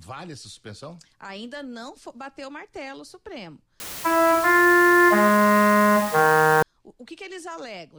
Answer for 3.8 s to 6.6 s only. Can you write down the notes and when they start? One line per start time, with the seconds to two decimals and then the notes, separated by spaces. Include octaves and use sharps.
4.05 E4
4.43 F4
5.12 G#3
6.13 D#3